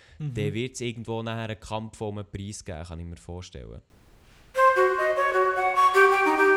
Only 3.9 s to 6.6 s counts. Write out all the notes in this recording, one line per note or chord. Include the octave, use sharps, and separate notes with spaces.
C5
F#4
D#5
C#5
F#4
F#5
C#6
G4
G5
D#4
G4